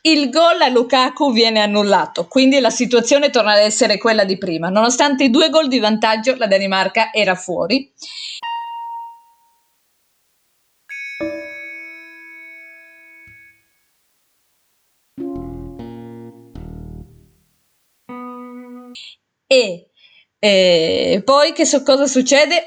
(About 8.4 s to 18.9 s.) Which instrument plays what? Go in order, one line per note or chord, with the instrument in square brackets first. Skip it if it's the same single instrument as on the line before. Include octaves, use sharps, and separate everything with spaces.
[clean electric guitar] A#5
[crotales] G#6 C#7 D#7
[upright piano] E4 [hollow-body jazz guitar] D5
[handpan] C#4 F4
[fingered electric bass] E1
A#2
D#1
[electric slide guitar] B3